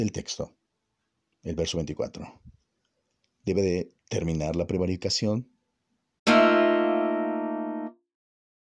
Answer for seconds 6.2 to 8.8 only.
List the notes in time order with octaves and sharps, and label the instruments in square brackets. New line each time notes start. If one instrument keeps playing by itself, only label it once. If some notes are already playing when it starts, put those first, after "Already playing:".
[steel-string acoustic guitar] A3 A#3 D#4 F4 E5